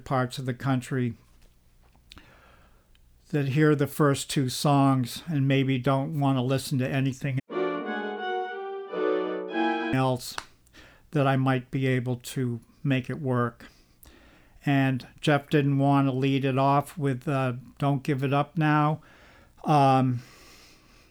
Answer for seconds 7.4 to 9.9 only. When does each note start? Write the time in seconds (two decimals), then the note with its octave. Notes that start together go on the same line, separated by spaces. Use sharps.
7.51 F3 A3 D4 F#4 A#4 D5
7.84 G#3 A3 D4 F#5 G#5
8.14 F#4 A#4 F#5
8.50 G4
8.89 F#3 D#4 A4 B4 D5
9.52 A#3 E4 F4 E5 G5 G#5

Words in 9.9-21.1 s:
else, that I might be able to make it work. And Jeff didn't want to lead it off with uh, Don't Give It Up Now. Um,